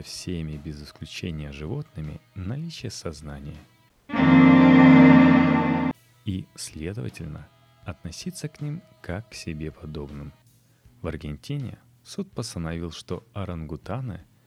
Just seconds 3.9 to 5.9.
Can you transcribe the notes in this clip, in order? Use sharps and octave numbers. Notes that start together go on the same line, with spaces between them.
F2 D#3 A#3 C4 D4